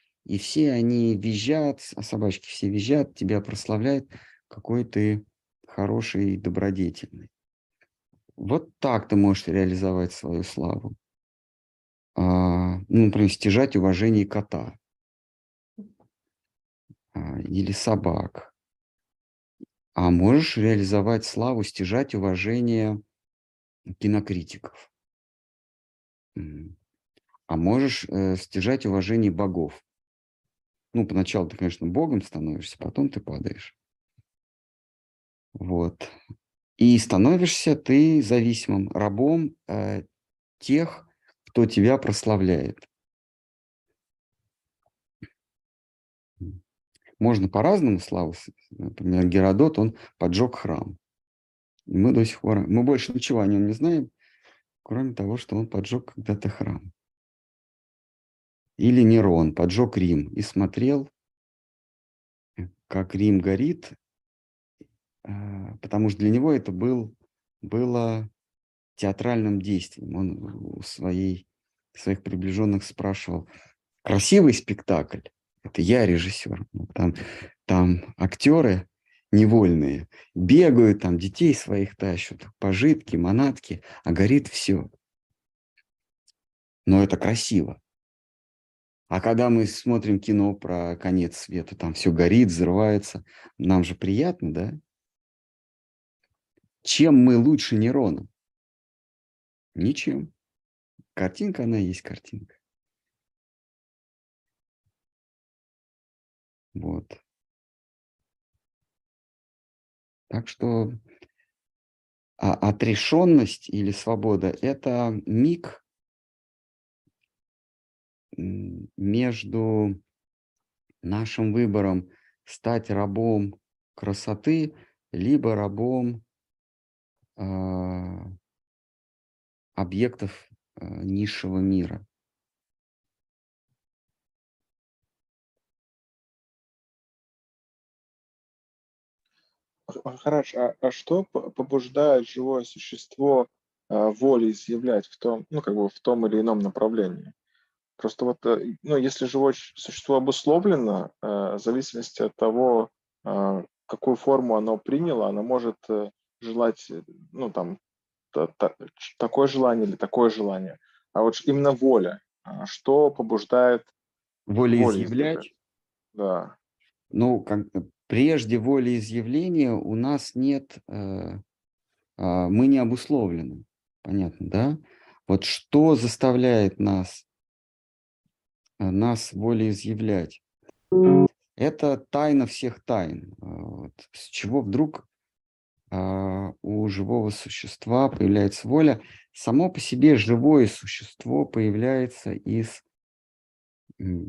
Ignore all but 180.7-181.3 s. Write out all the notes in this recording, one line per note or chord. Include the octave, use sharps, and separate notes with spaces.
F#3
C#3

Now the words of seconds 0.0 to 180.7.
и все они визжат, а собачки все визжат, тебя прославляют, какой ты хороший и добродетельный. Вот так ты можешь реализовать свою славу. А, ну, например, стяжать уважение кота а, или собак а можешь реализовать славу, стяжать уважение кинокритиков. А можешь э, стяжать уважение богов. Ну, поначалу ты, конечно, богом становишься, потом ты падаешь. Вот. И становишься ты зависимым рабом э, тех, кто тебя прославляет. Можно по-разному славу. Например, Геродот, он поджег храм. И мы до сих пор, мы больше ничего о нем не знаем, кроме того, что он поджег когда-то храм. Или Нерон поджег Рим и смотрел, как Рим горит, а, потому что для него это был, было театральным действием. Он у своей, своих приближенных спрашивал, красивый спектакль, это я режиссер. Ну, там, там актеры невольные бегают, там детей своих тащат, пожитки, манатки, а горит все. Но это красиво. А когда мы смотрим кино про конец света, там все горит, взрывается, нам же приятно, да? Чем мы лучше Нерона? Ничем. Картинка, она есть картинка. Вот. Так что а отрешенность или свобода– это миг, между нашим выбором стать рабом красоты, либо рабом а, объектов а, низшего мира. Хорошо, а, а что по- побуждает живое существо а, волей изъявлять в том, ну, как бы в том или ином направлении? Просто вот, э, ну, если живое существо обусловлено, э, в зависимости от того, а, какую форму оно приняло, оно может э, желать, ну, там, такое желание или такое желание. А вот именно воля, а, что побуждает волей Волеизъявлять изъявлять? Да. Ну, как прежде волеизъявления у нас нет, э, а, мы не обусловлены, понятно, да? Вот что заставляет нас, э, нас волеизъявлять?